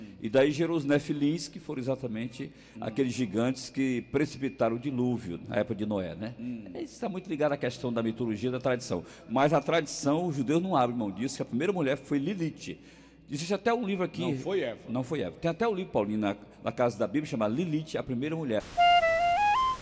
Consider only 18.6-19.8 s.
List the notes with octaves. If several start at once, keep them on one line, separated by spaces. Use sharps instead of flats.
F5
E5
F5
G#5
C6